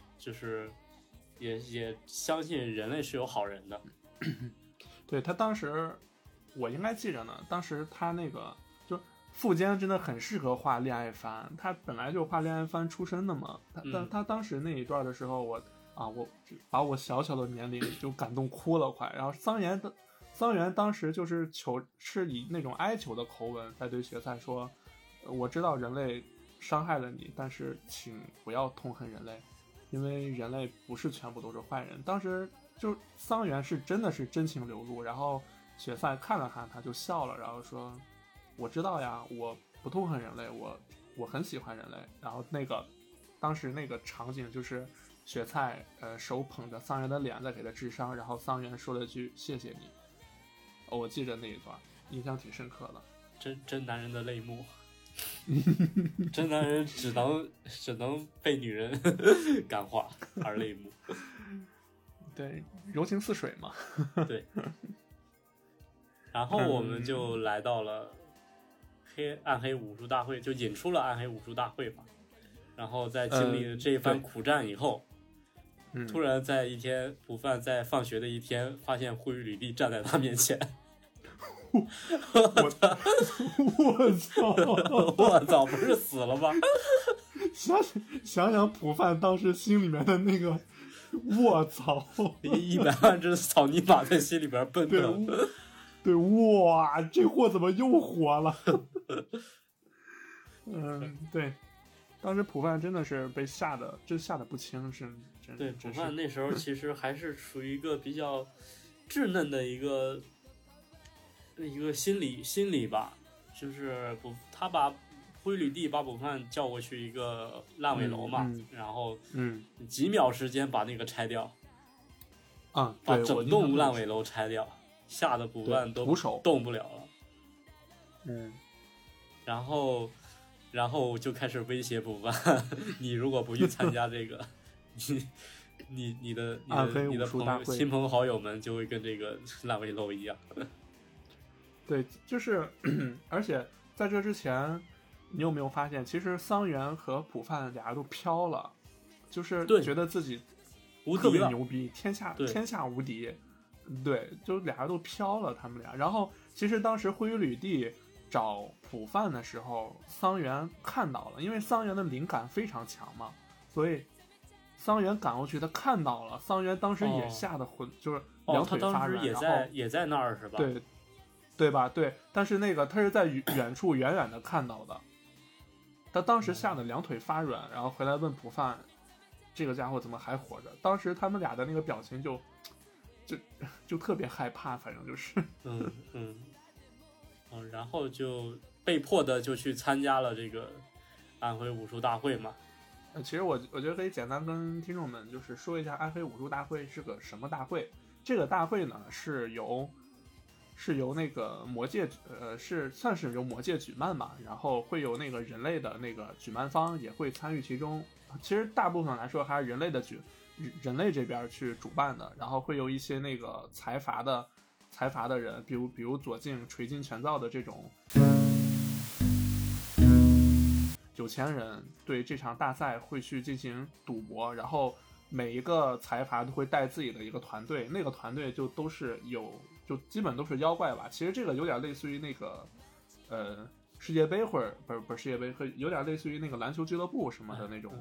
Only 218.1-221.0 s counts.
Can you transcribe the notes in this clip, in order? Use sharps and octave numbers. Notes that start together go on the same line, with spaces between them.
A2 C#3
G1
D#2 B2